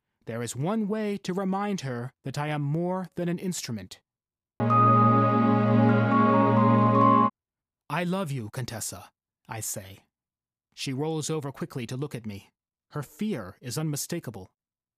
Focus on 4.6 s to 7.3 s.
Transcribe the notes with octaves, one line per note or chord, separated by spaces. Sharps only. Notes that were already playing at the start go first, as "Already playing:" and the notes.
Already playing: A#2 G#3 C#4
D#6
F6
C#6
A#5
C6
C6
C#6
C6